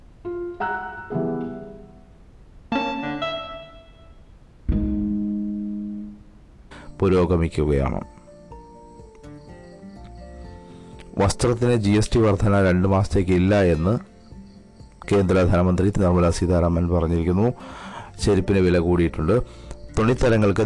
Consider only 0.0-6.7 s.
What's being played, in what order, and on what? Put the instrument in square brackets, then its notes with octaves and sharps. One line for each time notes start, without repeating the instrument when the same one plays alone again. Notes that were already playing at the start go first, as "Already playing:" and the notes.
[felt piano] F4
F#5 A#5 E6 F#6
E3 G3 B3 G#4
[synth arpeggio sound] A#3 C#4 [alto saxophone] A5
[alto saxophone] D3
E5
[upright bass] G#3 D#4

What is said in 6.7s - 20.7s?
പുരോഗമിക്കുകയാണ്. വസ്ത്രത്തിന് ജി എസ് ടി വർധന രണ്ട് മാസത്തേക്ക് ഇല്ല എന്ന് കേന്ദ്ര ധനമന്ത്രി നിർമ്മല സീതാരാമൻ പറഞ്ഞിരിക്കുന്നു. ചെരുപ്പിന് വില കൂടിയിട്ടുണ്ട്. തുണിത്തരങ്ങൾക്ക്